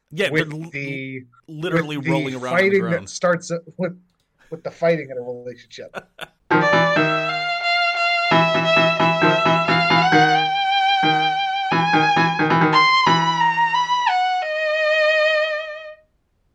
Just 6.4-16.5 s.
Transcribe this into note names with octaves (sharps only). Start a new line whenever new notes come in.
D#3 F3
D5
E3
D#3 E5
F5
F5
F5
E3 E5
E3
E5
E3
E3 E5
D#3 F3
E3
E3 F5
E3
F#5
D#3
G5
D#3
E3 G#5
D#3
E3
D#3
E3
D#3
C6
E3 B5
A#5
B5
F#5
D#5